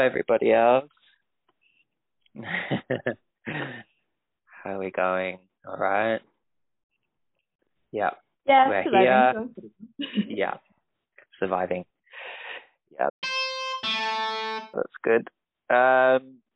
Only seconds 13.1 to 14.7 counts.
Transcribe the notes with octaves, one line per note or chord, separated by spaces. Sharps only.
C5
A3